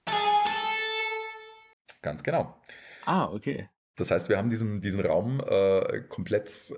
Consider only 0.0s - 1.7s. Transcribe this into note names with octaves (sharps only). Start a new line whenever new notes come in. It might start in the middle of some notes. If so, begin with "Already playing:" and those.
A4
G#4
A4